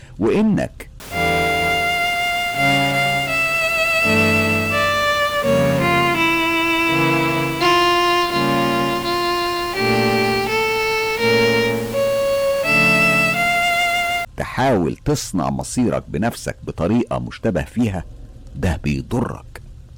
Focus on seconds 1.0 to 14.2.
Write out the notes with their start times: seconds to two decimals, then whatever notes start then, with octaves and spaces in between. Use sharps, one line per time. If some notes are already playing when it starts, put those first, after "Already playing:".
1.12 E2 D3 G3 F5
2.56 C#3 G3 C#4 F5
2.92 F5
3.28 E5
4.00 G2 E3 A3 D4
4.72 D5
5.44 F2 C#3 G3 A#3 C#5
5.80 F4
6.16 E4
6.88 C#3 E3 A#3
7.60 F4
8.32 C#3 G3 A#3 C#4 F4
9.04 F4
9.76 A#2 A3 D4 G4
10.48 A4
11.20 A#2 A3 C#4 A#4
11.92 C#5
12.64 C#3 F3 A3 D4 E5
13.35 F5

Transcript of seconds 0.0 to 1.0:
وإنك